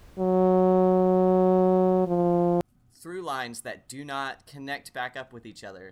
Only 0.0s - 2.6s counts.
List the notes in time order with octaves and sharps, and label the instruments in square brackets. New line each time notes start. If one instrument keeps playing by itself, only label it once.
[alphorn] F#3
F3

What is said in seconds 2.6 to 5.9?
through lines that do not connect back up with each other.